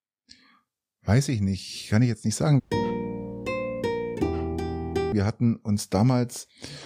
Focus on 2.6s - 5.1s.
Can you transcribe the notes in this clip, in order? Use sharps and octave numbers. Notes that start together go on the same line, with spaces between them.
A#1 A#2 G3 A#4
C5
A#4
A4
E1 E2 E3 G4
G4
G4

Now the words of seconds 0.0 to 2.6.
Weiß ich nicht. Kann ich jetzt nicht sagen.